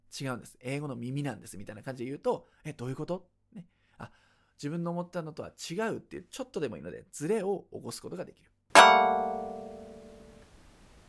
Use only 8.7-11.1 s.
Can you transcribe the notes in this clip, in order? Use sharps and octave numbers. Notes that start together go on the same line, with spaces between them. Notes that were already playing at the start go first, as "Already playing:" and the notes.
G3 A3 A#3 F#5